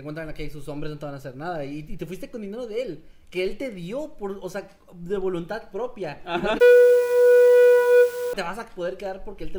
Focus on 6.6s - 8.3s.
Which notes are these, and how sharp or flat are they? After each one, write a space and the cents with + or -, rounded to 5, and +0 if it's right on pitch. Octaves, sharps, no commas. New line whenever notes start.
B4 -15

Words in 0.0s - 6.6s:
encuentran en la calle sus hombres, no te van a hacer nada. Y, y te fuiste con dinero de él, que él te dio, por, o sea, de voluntad propia. Y. No que